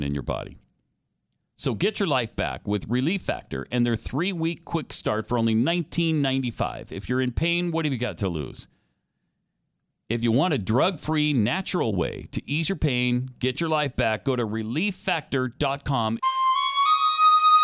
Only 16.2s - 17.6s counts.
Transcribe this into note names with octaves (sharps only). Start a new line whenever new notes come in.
C6
C#6
D#6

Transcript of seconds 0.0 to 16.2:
in your body. So get your life back with Relief Factor and their three week quick start for only $19.95. If you're in pain, what have you got to lose? If you want a drug free, natural way to ease your pain, get your life back, go to relieffactor.com.